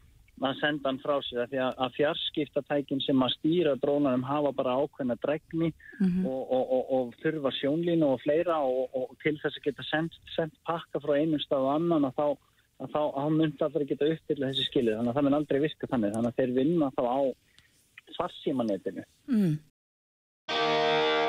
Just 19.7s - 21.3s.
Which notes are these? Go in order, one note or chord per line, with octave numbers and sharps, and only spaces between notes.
A#3 D#4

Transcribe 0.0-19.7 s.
að senda hann frá sig því að, að fjarskiptatækin sem að stýra drónanum hafa bara ákveðna dregni mm -hmm. og, og, og, og þurfa sjónlínu og fleira og til þess að geta sendt, sendt pakka frá einum stað og annan og þá, að þá, þá myndi allir geta uppfylla þessi skilið, þannig að það mun aldrei virka þannig, þannig að þeir vinna þá á farsímanetinu mm.